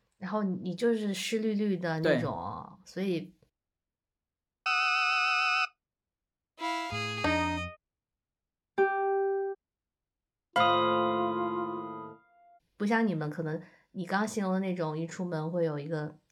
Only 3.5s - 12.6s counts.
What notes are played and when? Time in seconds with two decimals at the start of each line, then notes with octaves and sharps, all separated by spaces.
4.66 F#5 D#6 E6
6.59 E4 F5
6.92 A2 G#4
7.24 F2 D4 D#4 D#5
8.78 G4
10.56 D#2 A2 C4 F4 F5 B5 D#6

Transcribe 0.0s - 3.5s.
然后你就是湿绿绿的那种，所以